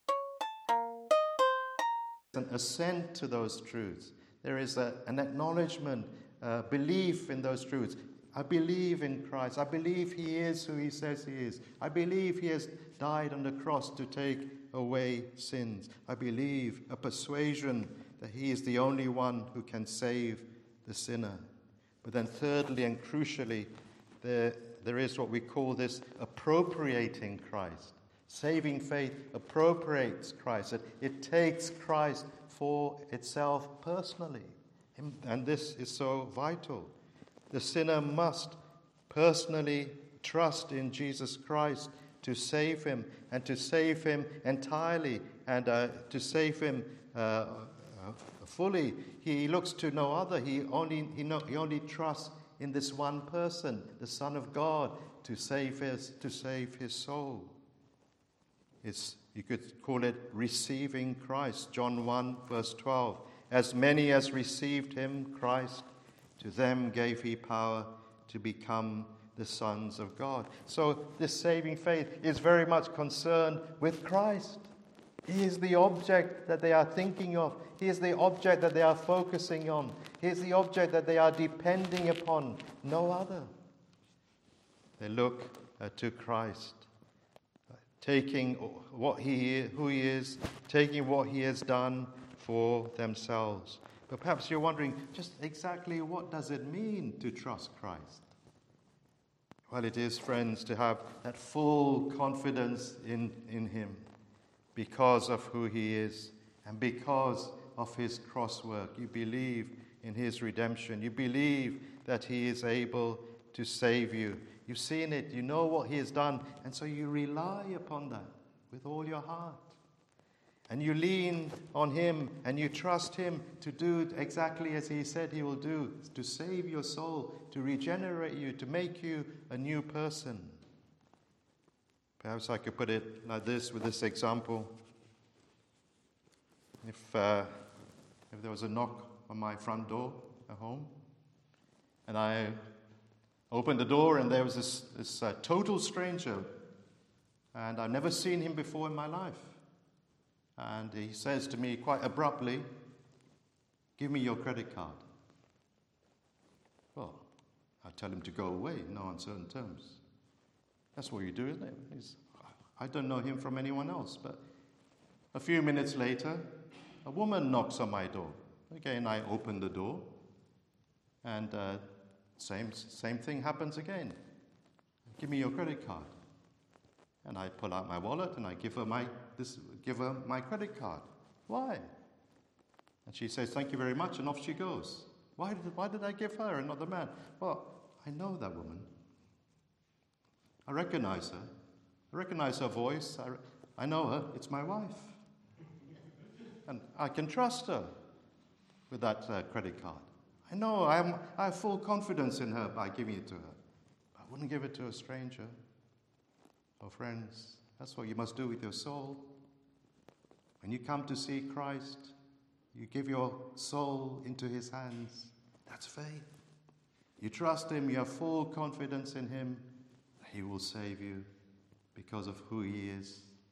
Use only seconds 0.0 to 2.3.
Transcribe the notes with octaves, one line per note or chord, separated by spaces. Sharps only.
C#5
A5
A#3
D#5
C5
A#5